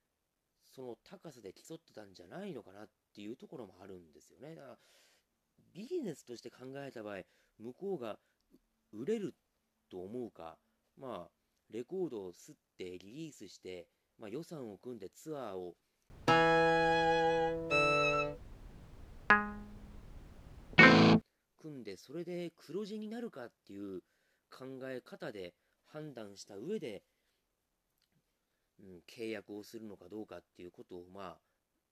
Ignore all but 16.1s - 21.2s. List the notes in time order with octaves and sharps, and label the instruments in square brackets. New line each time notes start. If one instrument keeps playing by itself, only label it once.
[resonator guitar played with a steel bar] E3 [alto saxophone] B4 [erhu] G#5
[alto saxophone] D3 [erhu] E6
[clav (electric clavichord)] G#3
[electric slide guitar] E3 A3 B3 [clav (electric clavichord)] C4 F#4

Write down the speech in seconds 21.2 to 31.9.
組んで、それで黒字になるかっていう考え方で判断した上で、うん、契約をするのかどうかっていうことを、まあ、